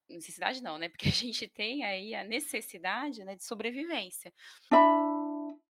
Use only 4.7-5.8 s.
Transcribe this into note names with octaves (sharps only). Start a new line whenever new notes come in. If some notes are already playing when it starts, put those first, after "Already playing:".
D4 E4 E5 B5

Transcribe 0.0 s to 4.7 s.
Necessidade não, né? Porque a gente tem aí a necessidade né, de sobrevivência.